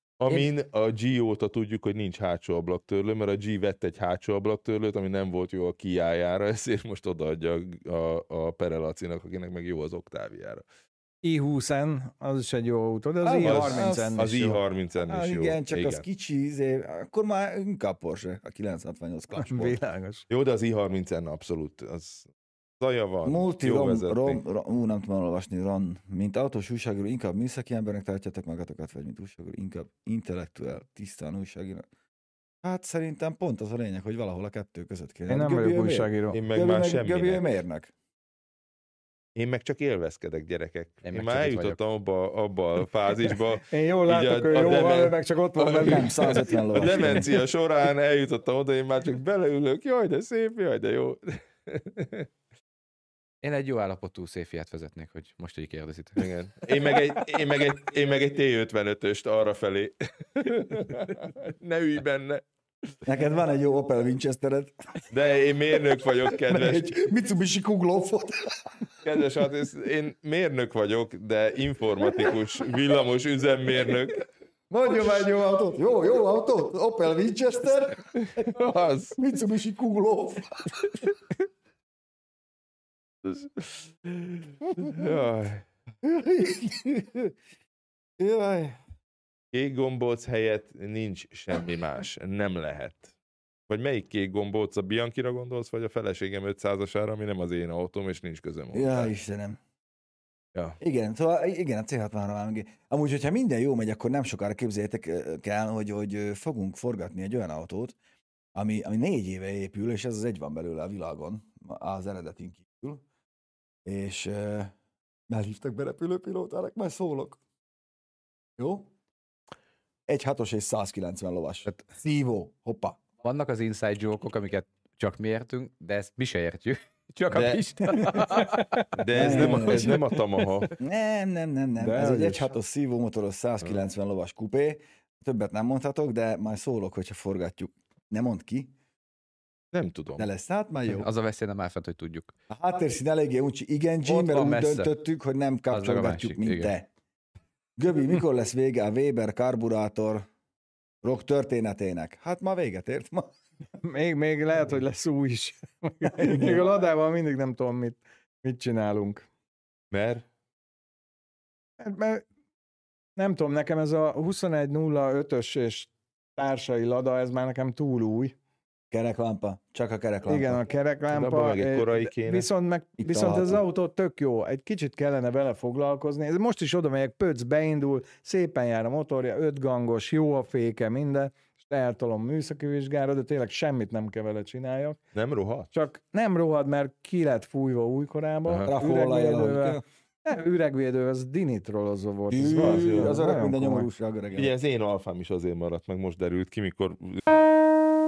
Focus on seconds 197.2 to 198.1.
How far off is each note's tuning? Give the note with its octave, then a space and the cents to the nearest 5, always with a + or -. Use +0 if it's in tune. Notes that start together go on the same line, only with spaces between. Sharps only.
D#4 +10